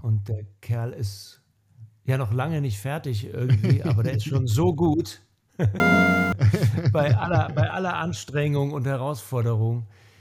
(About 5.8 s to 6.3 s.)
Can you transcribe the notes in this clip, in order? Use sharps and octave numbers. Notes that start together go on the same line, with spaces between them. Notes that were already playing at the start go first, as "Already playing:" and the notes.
Already playing: F#2 F3 G#3 B3 F5
F#2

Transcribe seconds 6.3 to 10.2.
bei, aller, bei aller Anstrengung und Herausforderung.